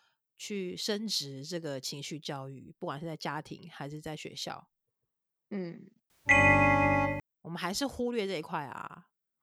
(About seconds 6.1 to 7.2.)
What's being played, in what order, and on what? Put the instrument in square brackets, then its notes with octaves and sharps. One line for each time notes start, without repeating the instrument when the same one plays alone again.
[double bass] G1 D4 [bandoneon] C#4 [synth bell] B6 C7 D#7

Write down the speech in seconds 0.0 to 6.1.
去升职这个情绪教育，不管是在家庭还是在学校，嗯，